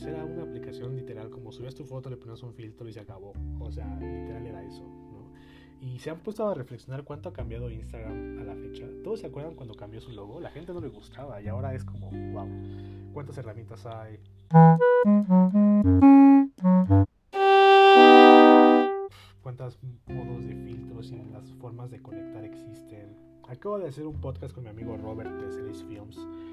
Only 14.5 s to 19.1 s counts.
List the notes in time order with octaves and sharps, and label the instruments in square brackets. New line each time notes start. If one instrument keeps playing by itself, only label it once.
[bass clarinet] E3
B4
G#3
F#3
G#3
F#2
C#4
F#3
G2
[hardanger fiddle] G4
[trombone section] B3 D#4